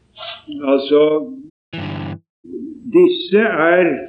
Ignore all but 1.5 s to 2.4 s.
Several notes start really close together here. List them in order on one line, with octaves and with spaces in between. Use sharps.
E3 G2 D3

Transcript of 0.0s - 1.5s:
Altså,